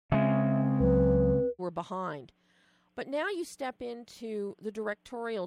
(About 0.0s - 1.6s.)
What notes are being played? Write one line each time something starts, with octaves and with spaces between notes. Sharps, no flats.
C#3 G#3 C4 E5
C#2 F#3 B4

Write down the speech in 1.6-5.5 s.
were behind. But now you step into the directorial